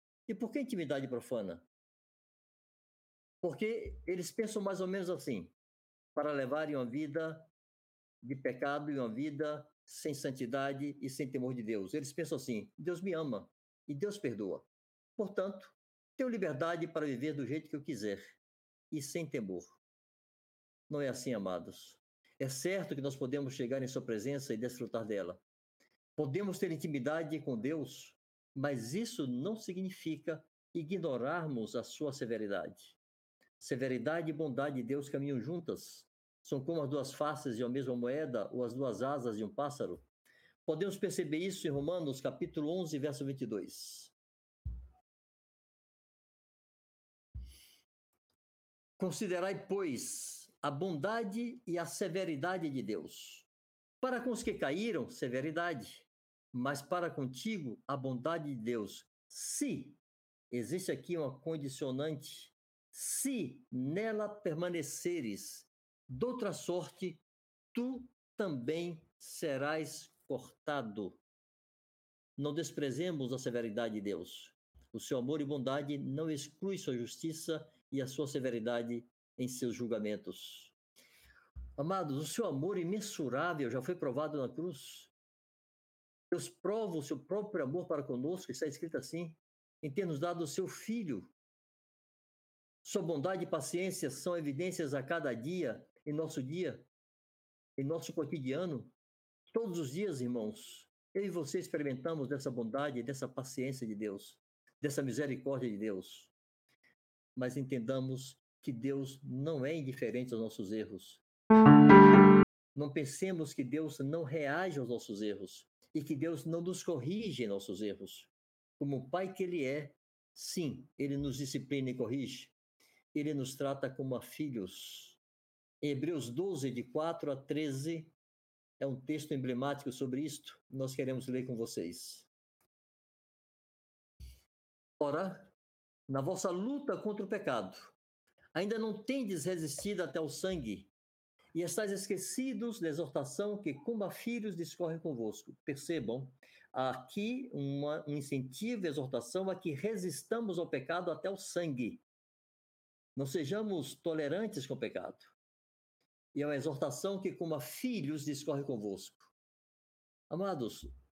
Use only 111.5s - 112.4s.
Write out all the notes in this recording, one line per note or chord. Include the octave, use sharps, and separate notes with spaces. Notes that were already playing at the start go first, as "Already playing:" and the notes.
Already playing: A3
D3
G3
G3